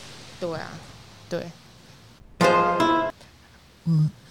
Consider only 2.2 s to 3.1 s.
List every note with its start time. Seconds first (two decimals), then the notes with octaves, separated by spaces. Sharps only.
2.41 F3 G#3 F4 C5
2.80 E4